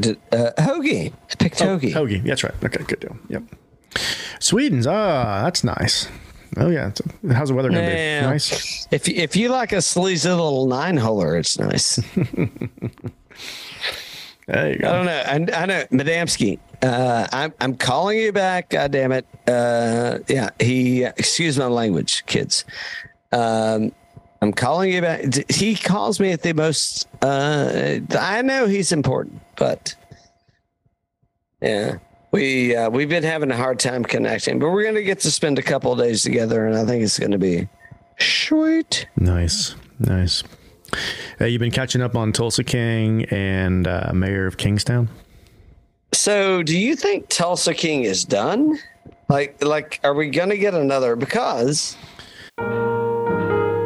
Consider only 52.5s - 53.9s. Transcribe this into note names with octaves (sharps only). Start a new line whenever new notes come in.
A#2 G#3 A#4
G#2 F3 G#3 A#4
G#4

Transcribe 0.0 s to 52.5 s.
Did, uh, Hoge. I picked Hoge. Hoge. That's right. Okay, good deal. Yep. Sweetens. Ah, that's nice. Oh yeah. It's- How's the weather gonna Yeah. be? Nice. If you- if you like a sleazy little nine holer, it's nice. There you I don't know. I, I know, Madamski. Uh, I'm I'm calling you back. God damn it. Uh, yeah. He. Excuse my language, kids. Um, I'm calling you back. He calls me at the most. Uh, I know he's important, but yeah, we uh, we've been having a hard time connecting. But we're gonna get to spend a couple of days together, and I think it's gonna be sweet. Nice. Nice. Uh, you've been catching up on Tulsa King and uh, Mayor of Kingstown. So, do you think Tulsa King is done? Like, like, are we gonna get another? Because